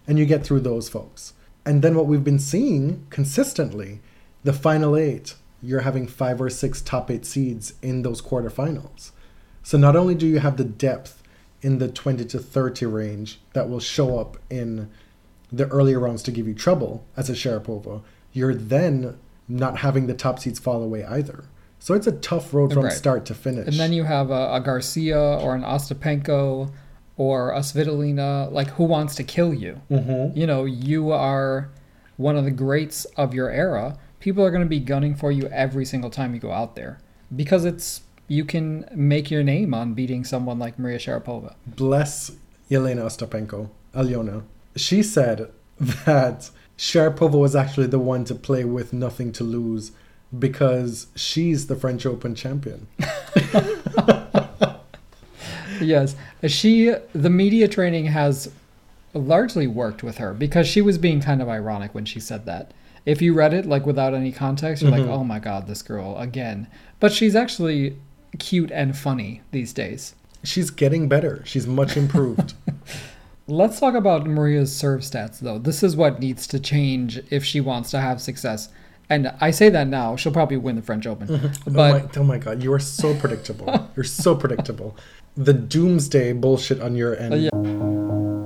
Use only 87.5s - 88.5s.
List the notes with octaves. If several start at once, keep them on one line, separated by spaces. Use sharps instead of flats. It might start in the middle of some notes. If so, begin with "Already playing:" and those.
G#2
G#2
G#2